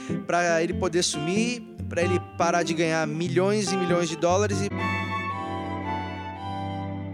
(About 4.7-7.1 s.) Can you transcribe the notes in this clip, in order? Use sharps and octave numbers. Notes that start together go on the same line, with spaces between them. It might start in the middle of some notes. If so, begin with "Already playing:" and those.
Already playing: G2 F#3 B3 E4
A5 C#6
F#2 D3 F#3 B3 E4 G5 B5
F#5 A5
G2 E3 B3 D4 G5 B5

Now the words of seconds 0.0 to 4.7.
para ele poder sumir, para ele parar de ganhar milhões e milhões de dólares e